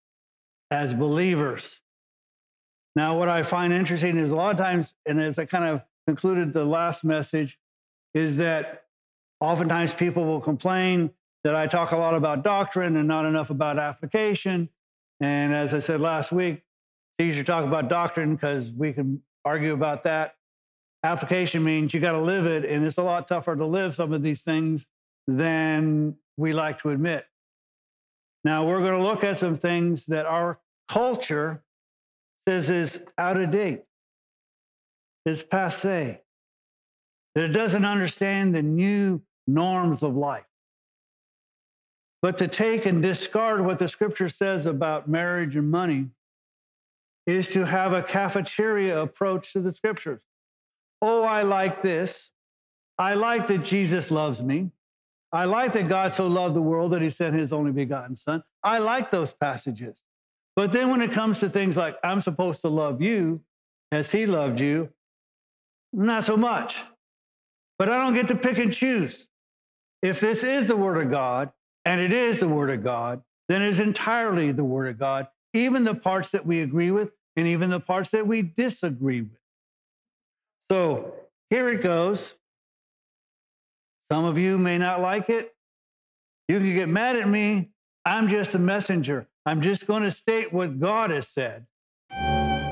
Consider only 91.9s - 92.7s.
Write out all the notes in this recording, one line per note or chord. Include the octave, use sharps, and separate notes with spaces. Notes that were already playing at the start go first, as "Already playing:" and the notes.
D2 C#3 G5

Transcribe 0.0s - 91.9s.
as believers now, what I find interesting is a lot of times, and as I kind of concluded the last message, is that oftentimes people will complain that I talk a lot about doctrine and not enough about application. And as I said last week, it's easier to talk about doctrine because we can argue about that. Application means you got to live it, and it's a lot tougher to live some of these things than we like to admit. Now, we're going to look at some things that our culture says is out of date, it's passe, that it doesn't understand the new norms of life. But to take and discard what the scripture says about marriage and money is to have a cafeteria approach to the scriptures. Oh, I like this. I like that Jesus loves me. I like that God so loved the world that he sent his only begotten son. I like those passages. But then when it comes to things like, I'm supposed to love you as he loved you, not so much. But I don't get to pick and choose. If this is the Word of God, and it is the Word of God, then it is entirely the Word of God, even the parts that we agree with and even the parts that we disagree with. So here it goes. Some of you may not like it. You can get mad at me. I'm just a messenger. I'm just going to state what God has said.